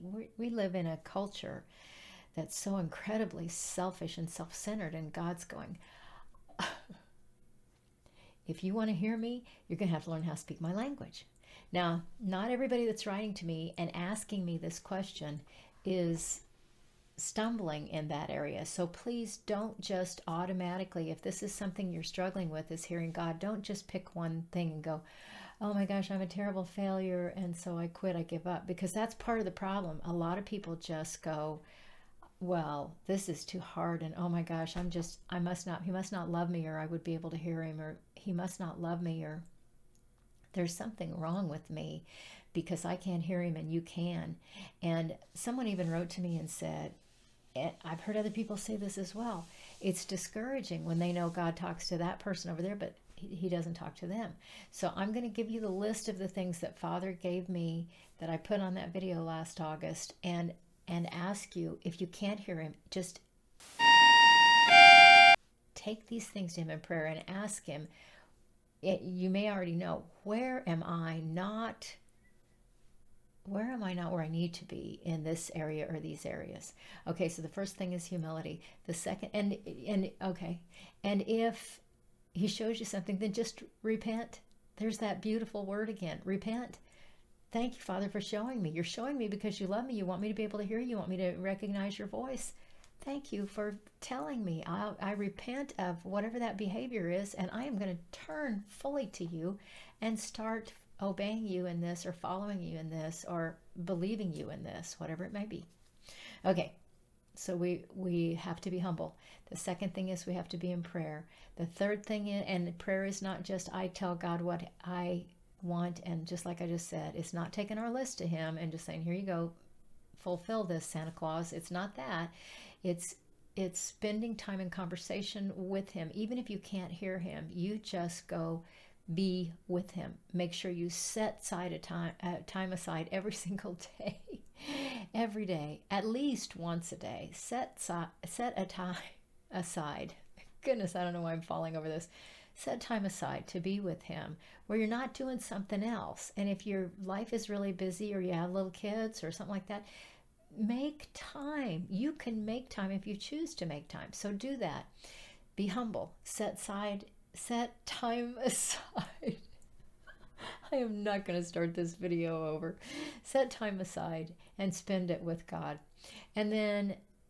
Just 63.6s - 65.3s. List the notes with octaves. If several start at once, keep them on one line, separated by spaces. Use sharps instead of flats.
A#5
F5 G5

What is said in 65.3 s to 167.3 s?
take these things to him in prayer and ask him it, you may already know where am i not where am i not where i need to be in this area or these areas? Okay so the first thing is humility. The second and and okay. And if he shows you something then just repent. There's that beautiful word again repent Thank you, Father, for showing me. You're showing me because you love me. You want me to be able to hear you. You want me to recognize your voice. Thank you for telling me. I, I repent of whatever that behavior is, and I am going to turn fully to you and start obeying you in this, or following you in this, or believing you in this, whatever it may be. Okay, so we we have to be humble the second thing is we have to be in prayer the third thing in, and prayer is not just i tell god what i want and just like i just said it's not taking our list to him and just saying here you go fulfill this santa claus. It's not that. It's it's spending time in conversation with him. Even if you can't hear him you just go be with him. Make sure you set aside a time uh, time aside every single day every day, at least once a day, set, set a time aside. Goodness, I don't know why I'm falling over this. Set time aside to be with Him where you're not doing something else. And if your life is really busy or you have little kids or something like that, make time. You can make time if you choose to make time. So do that. Be humble. Set side set time aside. I am not going to start this video over. Set time aside and spend it with God. And then